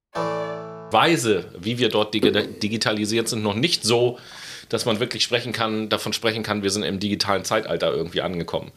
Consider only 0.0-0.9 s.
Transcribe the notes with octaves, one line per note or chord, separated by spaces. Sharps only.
A2 E3 A3 D5